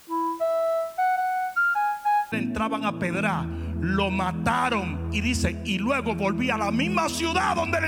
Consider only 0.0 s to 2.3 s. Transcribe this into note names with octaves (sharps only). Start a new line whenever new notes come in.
E4
E5
F#5
F#5
F6
G#5
G#5